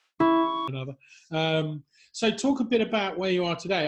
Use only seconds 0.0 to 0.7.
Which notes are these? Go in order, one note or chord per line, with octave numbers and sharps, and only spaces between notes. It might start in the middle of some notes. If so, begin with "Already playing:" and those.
E4 C#6